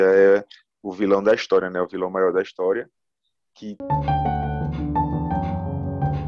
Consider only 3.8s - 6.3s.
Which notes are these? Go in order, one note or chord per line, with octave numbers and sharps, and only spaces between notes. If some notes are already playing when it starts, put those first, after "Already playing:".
Already playing: C#4
D2 A5
D2 G5
A3 F#5
D2 F#5
E2
D3
E2 A5
E2
F#2 G5
F#2
C#3
F#2
D2 G5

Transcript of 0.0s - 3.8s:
é o vilão da história, né, o vilão maior da história, que